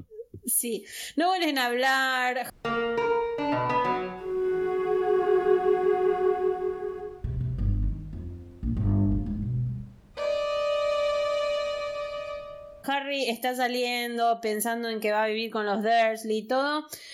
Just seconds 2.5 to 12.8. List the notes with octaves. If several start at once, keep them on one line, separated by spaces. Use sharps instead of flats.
A#3
A#4
D4
B2
B3
F#3
F#4 G#4
C3
C3
G1
D#3
F2
A#1
G1
D1
G#2
B2
G3
D5 D#5